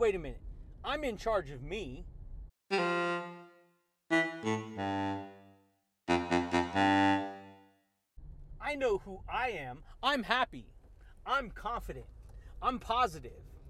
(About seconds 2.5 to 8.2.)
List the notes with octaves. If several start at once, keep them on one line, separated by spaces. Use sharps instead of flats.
G3
F3
E3
A2
G2
F2
F2
F2
G2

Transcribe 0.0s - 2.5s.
Wait a minute. I'm in charge of me.